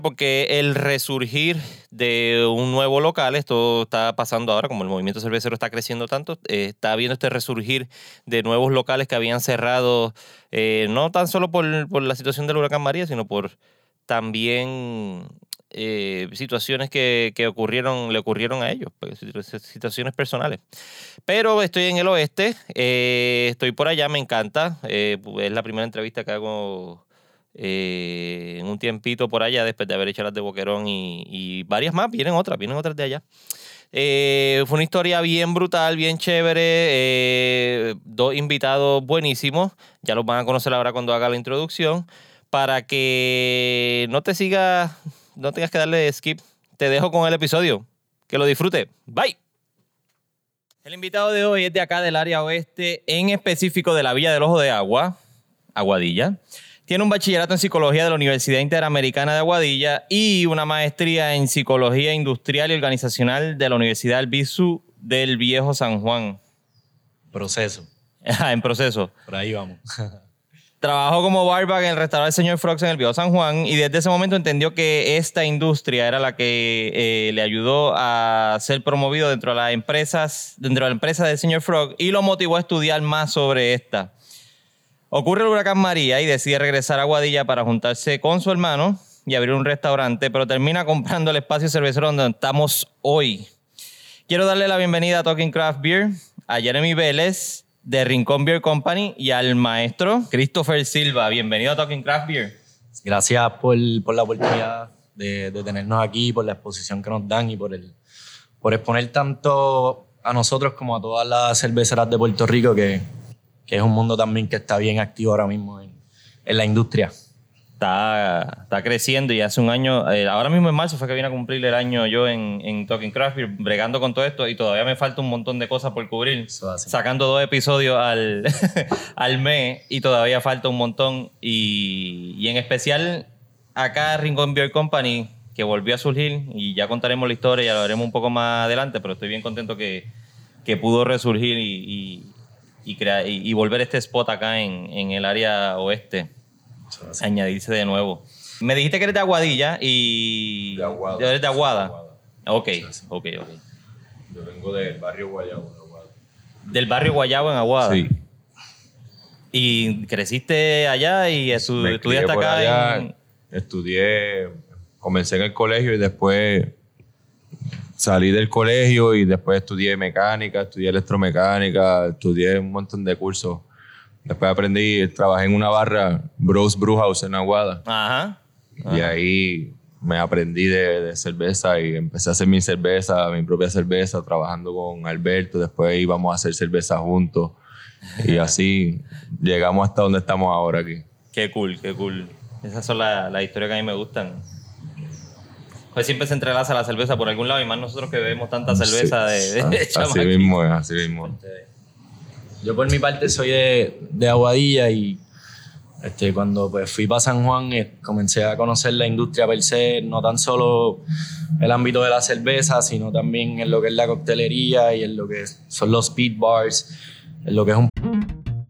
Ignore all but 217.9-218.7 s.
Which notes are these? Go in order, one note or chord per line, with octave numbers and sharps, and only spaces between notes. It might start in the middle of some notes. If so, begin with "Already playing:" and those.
G#2
A#3
G#3
F3
D#3
A#2